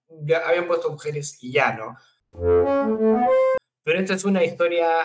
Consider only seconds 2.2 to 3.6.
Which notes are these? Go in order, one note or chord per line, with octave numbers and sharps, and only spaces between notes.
F2
C#4
A3
A3
B3
C5